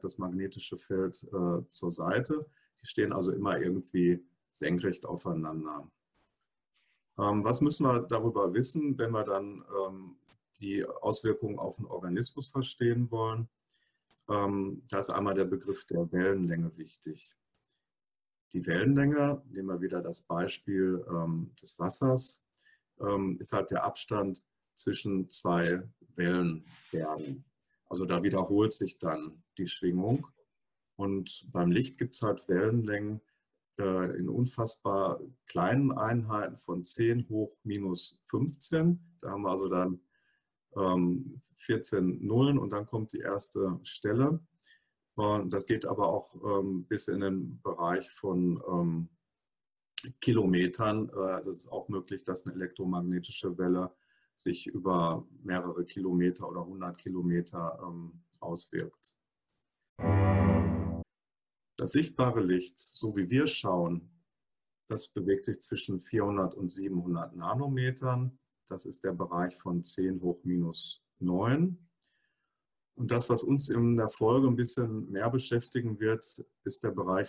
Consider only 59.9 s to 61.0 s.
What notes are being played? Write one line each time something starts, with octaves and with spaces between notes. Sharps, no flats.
E2 G2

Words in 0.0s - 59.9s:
das magnetische Feld äh, zur Seite. Die stehen also immer irgendwie senkrecht aufeinander. Ähm, was müssen wir darüber wissen, wenn wir dann ähm, die Auswirkungen auf den Organismus verstehen wollen? Ähm, da ist einmal der Begriff der Wellenlänge wichtig. Die Wellenlänge, nehmen wir wieder das Beispiel ähm, des Wassers, ähm, ist halt der Abstand zwischen zwei Wellenbergen. Also da wiederholt sich dann die Schwingung. Und beim Licht gibt es halt Wellenlängen äh, in unfassbar kleinen Einheiten von 10 hoch minus 15. Da haben wir also dann ähm, 14 Nullen und dann kommt die erste Stelle. Und das geht aber auch ähm, bis in den Bereich von ähm, Kilometern. Äh, es ist auch möglich, dass eine elektromagnetische Welle sich über mehrere Kilometer oder 100 Kilometer ähm, auswirkt.